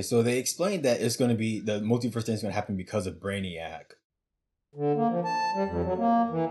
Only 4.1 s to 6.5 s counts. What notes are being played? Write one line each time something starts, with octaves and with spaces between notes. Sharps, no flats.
D3
A#3
F3
A5
G3
F2
F#3
A#3
E3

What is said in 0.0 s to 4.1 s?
So they explained that it's going to be the multiverse thing is going to happen because of Brainiac.